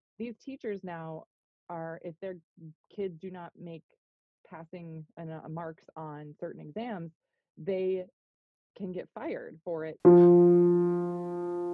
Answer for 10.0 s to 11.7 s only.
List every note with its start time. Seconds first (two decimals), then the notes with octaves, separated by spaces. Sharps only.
10.05 F3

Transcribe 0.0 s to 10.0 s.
these teachers now are, if their kids do not make passing and uh, marks on certain exams, they can get fired for it.